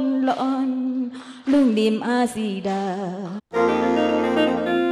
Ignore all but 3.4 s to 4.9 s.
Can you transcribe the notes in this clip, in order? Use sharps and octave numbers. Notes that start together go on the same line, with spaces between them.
F2 F3 A#3 F4 A#4
D#4 G4
C4 F4
D#4
D#4
D#4
C4
D#4
C4
D#4
C4 F4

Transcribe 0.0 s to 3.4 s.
loạn. Luôn niệm a di đà